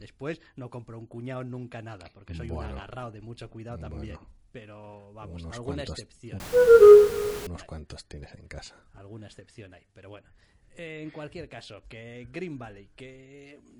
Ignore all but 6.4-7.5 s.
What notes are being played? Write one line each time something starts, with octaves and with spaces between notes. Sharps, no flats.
B4
A#4
G#4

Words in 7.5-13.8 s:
unos hay cuantos tienes en casa. alguna excepción hay, pero bueno. En cualquier caso, que Green Valley, que